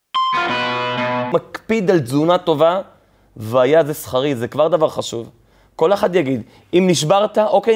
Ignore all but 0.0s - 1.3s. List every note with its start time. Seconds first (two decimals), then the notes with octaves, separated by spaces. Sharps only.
0.16 C6
0.34 B3 F4
0.49 B2 B4
0.98 B2